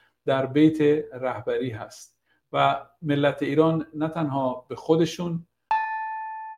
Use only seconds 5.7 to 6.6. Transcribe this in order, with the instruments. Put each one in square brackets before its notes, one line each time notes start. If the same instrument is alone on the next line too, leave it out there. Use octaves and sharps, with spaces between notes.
[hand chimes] A5